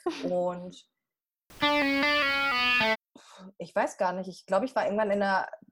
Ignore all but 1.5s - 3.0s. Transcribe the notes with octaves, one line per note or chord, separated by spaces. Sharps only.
D4
C#4
D4
C#4
B3
A3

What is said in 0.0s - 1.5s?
Und